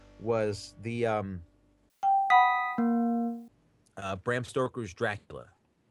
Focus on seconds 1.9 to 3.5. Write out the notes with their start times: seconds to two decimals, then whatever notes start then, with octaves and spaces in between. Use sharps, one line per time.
2.03 G5
2.30 F#5 B5 D#6 B6
2.78 A#3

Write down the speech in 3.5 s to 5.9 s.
uh, Bram Stoker's Dracula